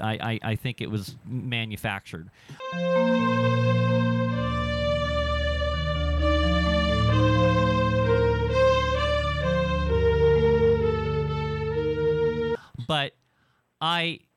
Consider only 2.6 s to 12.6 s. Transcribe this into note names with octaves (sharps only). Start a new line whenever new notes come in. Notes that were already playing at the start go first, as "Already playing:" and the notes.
Already playing: C5
F3
A#3
A#2
A#2
F3
A#3
A#2
D2 D5
C3
D#3
D2
D2
C3
D#3
D2
D#4 D5
F3
A3
A2
D#4 C5
F3
A3
A2
D2 A#4
D3
F3 C5
D2
D2 D5
D3
F3 C5
D2
G2 A#4
D3
A3
G2
G2 A4
D3
A3 A4
G2
D#4 A#4
D#3
A#3